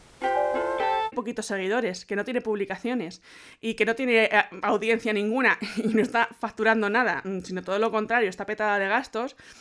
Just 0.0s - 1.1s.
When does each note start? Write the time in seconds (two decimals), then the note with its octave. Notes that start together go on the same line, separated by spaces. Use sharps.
0.22 F4 G4 C5 G5
0.34 D5 G#5
0.54 E4 F4 A4
0.80 G4 A4 A5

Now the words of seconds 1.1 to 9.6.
poquitos seguidores, que no tiene publicaciones y que no tiene eh, audiencia ninguna y no está facturando nada, sino todo lo contrario, está petada de gastos,